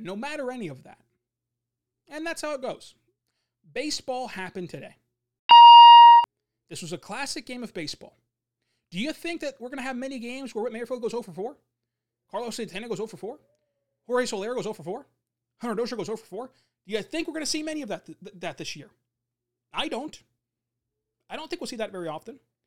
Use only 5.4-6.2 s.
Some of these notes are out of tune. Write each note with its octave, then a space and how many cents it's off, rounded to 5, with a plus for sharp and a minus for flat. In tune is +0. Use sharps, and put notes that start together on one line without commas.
A#5 +20